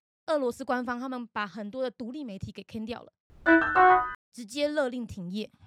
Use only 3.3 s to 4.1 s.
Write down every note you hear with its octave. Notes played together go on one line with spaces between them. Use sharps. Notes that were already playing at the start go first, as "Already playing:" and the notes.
E4 F#6 A6
E6 G6
F#4 C6 E6
B5 D#6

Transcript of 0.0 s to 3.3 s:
俄罗斯官方他们把很多的独立媒体给坑掉了，